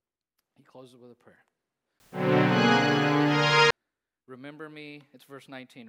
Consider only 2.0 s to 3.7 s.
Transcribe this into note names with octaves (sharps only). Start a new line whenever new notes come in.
B2 D3 F#3 C4
A#3 G#4 G#5 F#6
D3
A#4 A#5 C6 D#6 F6 G#6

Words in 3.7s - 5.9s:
Remember me, it's verse 19.